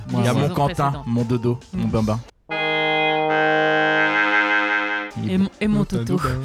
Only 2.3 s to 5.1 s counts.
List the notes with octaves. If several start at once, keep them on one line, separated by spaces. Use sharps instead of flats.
D#3 G#3
G#2